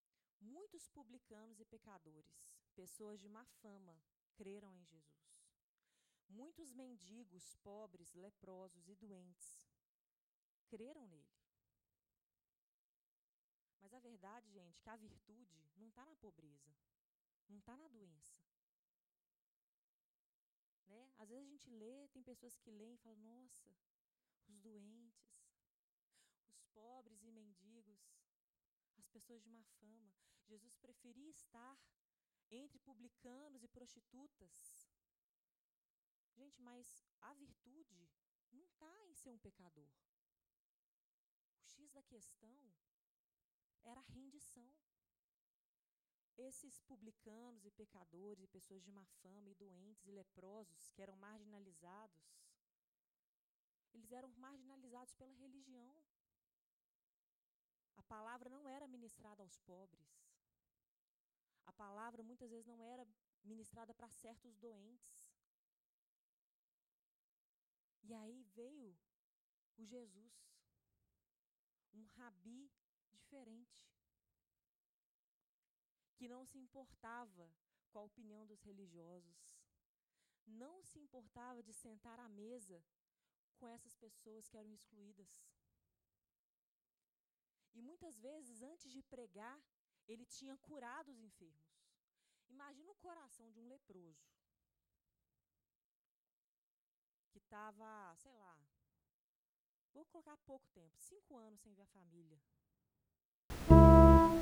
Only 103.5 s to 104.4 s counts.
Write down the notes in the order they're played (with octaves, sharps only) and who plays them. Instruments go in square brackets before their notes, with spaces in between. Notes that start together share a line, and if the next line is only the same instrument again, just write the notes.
[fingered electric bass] C#2 [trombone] E4